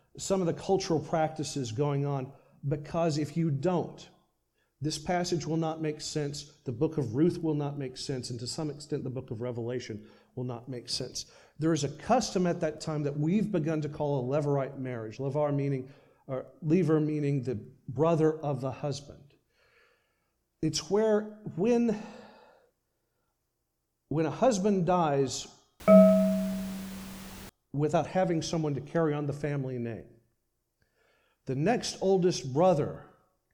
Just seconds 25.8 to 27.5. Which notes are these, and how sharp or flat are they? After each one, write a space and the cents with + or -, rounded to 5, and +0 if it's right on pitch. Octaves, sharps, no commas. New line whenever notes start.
G3 -40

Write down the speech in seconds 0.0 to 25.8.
some of the cultural practices going on because if you don't, this passage will not make sense. The book of Ruth will not make sense. And to some extent, the book of Revelation will not make sense. There is a custom at that time that we've begun to call a Levirate marriage. Levar meaning, or lever meaning the brother of the husband. It's where when, when a husband dies